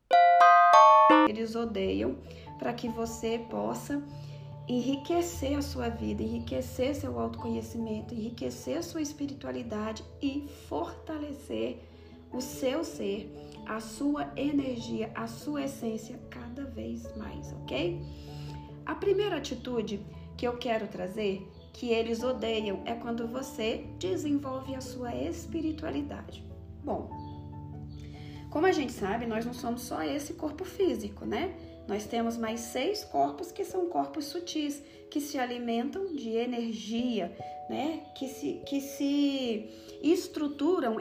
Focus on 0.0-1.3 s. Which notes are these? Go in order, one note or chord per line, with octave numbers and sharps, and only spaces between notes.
C5 F5
F5 C6 D#6 G6
D#5 A5 C#6
D#4 C5 A#5 D6